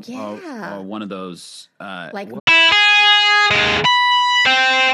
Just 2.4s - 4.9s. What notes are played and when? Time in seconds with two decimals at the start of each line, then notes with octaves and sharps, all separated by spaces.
2.48 E4
2.72 G#4
3.51 D#2 G#3
3.85 B5
4.46 C5 G5